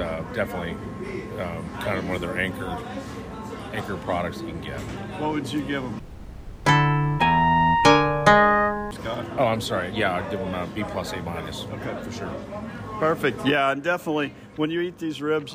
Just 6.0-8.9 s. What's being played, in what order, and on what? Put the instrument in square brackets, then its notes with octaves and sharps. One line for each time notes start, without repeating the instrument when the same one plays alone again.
[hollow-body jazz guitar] D3 [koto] E4 A4
[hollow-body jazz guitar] E2 G#5 [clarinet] A#5
[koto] D3 G#5 [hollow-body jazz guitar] A#4
[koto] G#3 [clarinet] D#5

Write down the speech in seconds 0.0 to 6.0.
uh, definitely um, kind of one of their anchor anchor products that you can get. What would you give them,